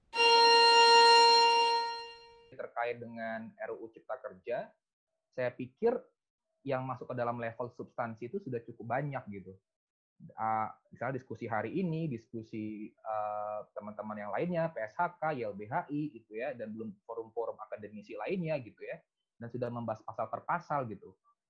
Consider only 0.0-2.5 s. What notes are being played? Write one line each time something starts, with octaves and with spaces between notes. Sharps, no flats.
A#4 F6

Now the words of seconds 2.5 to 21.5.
terkait dengan RUU Cipta Kerja saya pikir yang masuk ke dalam level substansi itu sudah cukup banyak gitu. Uh, misalnya diskusi hari ini, diskusi uh, teman-teman yang lainnya, PSHK, YLBHI gitu ya, dan belum forum-forum akademisi lainnya gitu ya, dan sudah membahas pasal per pasal gitu.